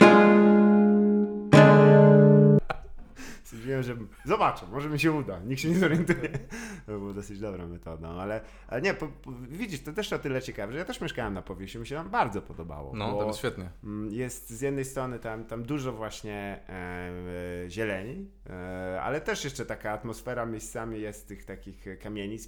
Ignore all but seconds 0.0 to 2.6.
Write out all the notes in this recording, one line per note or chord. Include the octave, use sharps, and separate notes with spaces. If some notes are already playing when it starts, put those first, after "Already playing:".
G#3 D4 F4 G#4
D3 G#3 D4